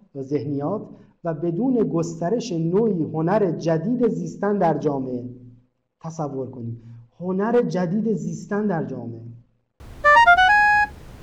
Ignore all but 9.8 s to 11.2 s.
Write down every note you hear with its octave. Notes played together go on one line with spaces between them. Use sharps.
D5
A#5
F5
F#5
G#5